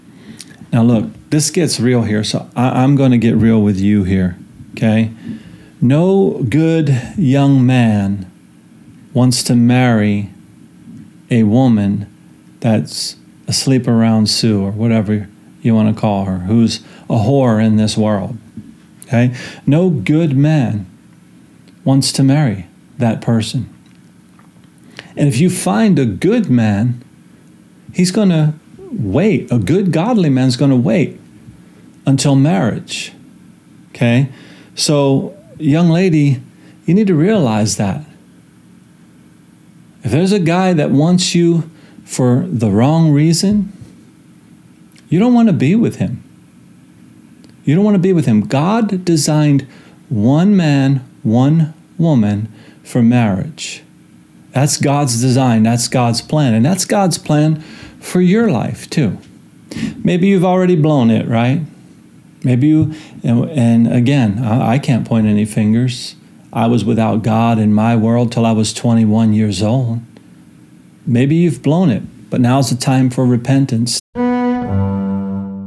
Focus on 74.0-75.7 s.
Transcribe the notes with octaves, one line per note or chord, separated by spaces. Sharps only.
B3
G2